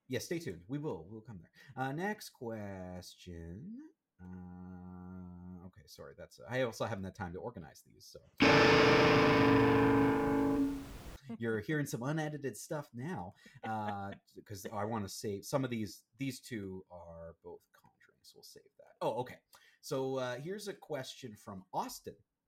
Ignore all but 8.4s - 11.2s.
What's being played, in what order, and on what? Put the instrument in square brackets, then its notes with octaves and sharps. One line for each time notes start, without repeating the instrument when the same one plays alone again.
[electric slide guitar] C#4 E4 A4 A#4 D5